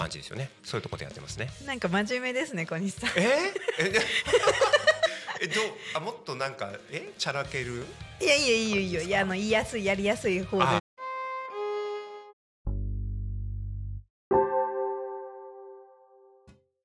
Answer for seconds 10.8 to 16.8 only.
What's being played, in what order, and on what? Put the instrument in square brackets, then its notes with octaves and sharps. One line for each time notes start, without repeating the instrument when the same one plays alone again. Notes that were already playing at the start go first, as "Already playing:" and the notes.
[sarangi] C5
G#4
[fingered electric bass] G1
[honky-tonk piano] G4 C5 A5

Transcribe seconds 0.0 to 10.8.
な感じですよね、そういうところでやってますね。なんか真面目ですね小西さん。えー、ええどうあもっとなんかえチャラける？いやいやいいよいいよ。いやあの言いやすいやりやすい方で